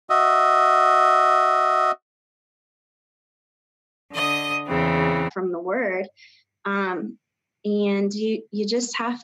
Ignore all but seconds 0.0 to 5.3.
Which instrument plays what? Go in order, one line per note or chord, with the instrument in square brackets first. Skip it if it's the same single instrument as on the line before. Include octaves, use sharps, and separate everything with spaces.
[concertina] F#4 D#5 E5
[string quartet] D3 D#5 D#6
E2 C#3 E3 C4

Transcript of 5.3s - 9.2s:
from the word. Um, and you, you just have